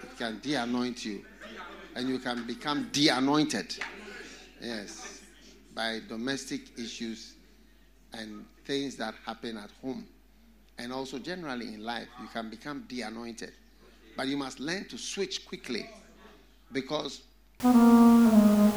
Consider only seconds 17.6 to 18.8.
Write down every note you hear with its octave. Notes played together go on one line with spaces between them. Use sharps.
B3
A#3
A3
G#3
G#3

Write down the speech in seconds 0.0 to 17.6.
It can de anoint you. And you can become de anointed. Yes. By domestic issues and things that happen at home. And also, generally in life, you can become de anointed. But you must learn to switch quickly because